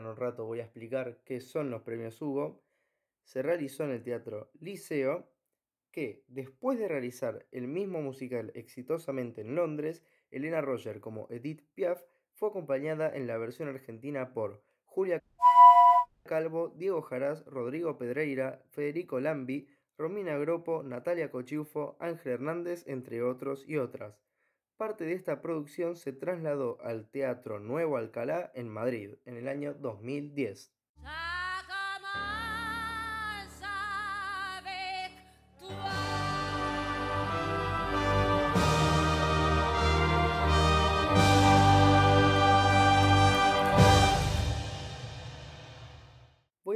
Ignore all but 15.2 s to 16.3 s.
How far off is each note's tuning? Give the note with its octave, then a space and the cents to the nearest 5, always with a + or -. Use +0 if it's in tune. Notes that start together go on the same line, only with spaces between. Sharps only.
F5 +10 B5 +0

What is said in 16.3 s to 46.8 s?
Calvo, Diego Jaraz, Rodrigo Pedreira, Federico Lambi, Romina Gropo, Natalia Cochufo, Ángel Hernández, entre otros y otras. Parte de esta producción se trasladó al Teatro Nuevo Alcalá en Madrid en el año 2010. Voy